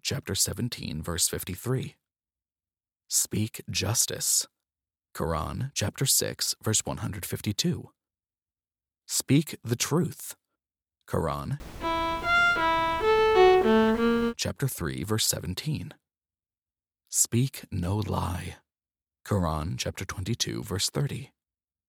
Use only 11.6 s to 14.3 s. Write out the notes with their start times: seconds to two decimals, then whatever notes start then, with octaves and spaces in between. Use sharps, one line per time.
11.81 E4
12.25 F5
12.59 E4
13.03 A4
13.35 F#4
13.65 A3
13.98 A#3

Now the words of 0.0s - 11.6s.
chapter 17 verse 53. Speak justice. Quran chapter 6 verse 152. Speak the truth. Quran